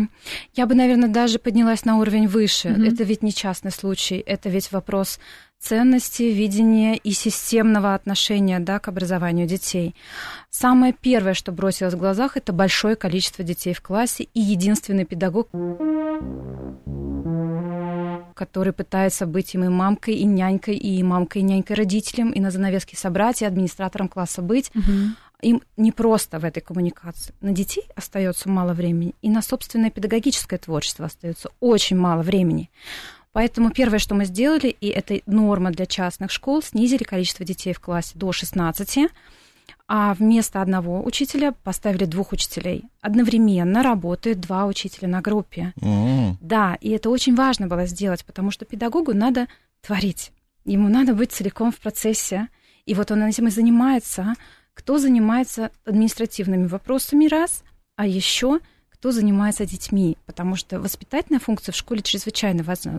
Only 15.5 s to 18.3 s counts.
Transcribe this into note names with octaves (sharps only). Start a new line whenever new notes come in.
F3
D#4
C2
C#2
E3
F3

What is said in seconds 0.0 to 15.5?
Mm-hmm. Я бы, наверное, даже поднялась на уровень выше. Mm-hmm. Это ведь не частный случай, это ведь вопрос ценности, видения и системного отношения да, к образованию детей. Самое первое, что бросилось в глазах, это большое количество детей в классе и единственный педагог,